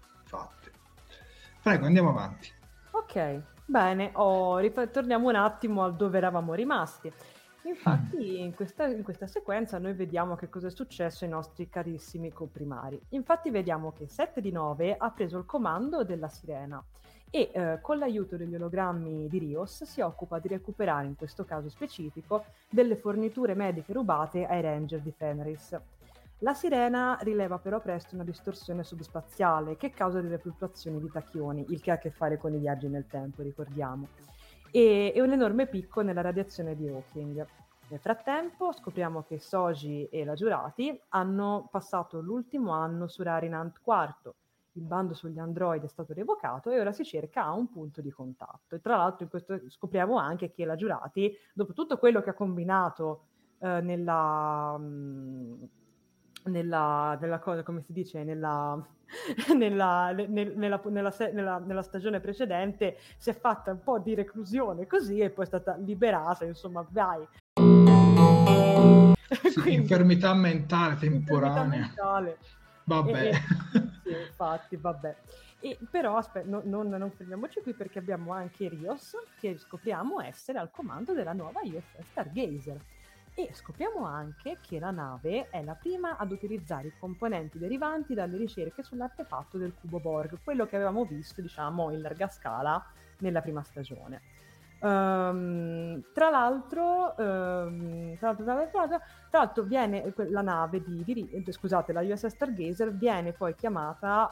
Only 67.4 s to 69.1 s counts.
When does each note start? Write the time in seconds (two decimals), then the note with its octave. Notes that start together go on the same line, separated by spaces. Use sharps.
67.57 A#1
67.87 A2
68.17 E3
68.47 G3
68.76 A#1